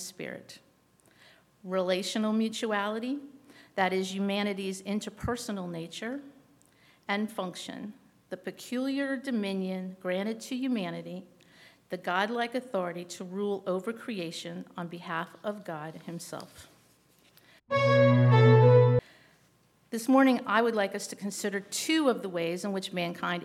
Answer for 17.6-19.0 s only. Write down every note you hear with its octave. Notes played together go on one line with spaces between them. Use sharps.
B2 C#5
A4
B4